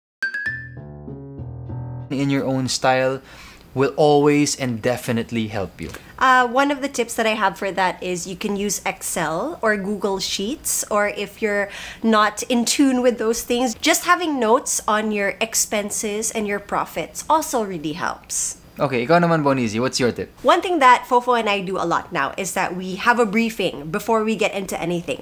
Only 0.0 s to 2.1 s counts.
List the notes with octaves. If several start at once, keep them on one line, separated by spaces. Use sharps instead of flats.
G6
G#6
E1 A6
D2
C#3
E1
E1